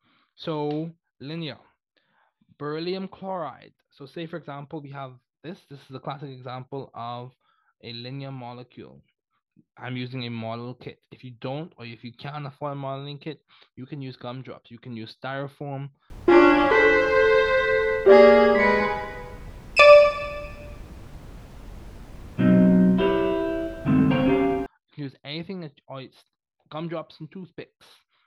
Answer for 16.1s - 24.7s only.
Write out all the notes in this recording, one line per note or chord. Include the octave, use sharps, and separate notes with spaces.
C#4 D4 F4
A4 C5 F#6 B6
A#3 G4 G#4 D5
G#3 B4 B6 C#7
D5 D#7 E7
B2 F#3 C4 D#4
E4 G4 B4 C#5
C#2 G2 D#3 A3 C4
A#3 C4 C5 C#5 G5 A#5
C#4 G4 F5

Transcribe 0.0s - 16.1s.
So linear, beryllium chloride. So say, for example, we have this. This is a classic example of a linear molecule. I'm using a model kit. If you don't, or if you can't afford a modeling kit, you can use gumdrops. You can use styrofoam.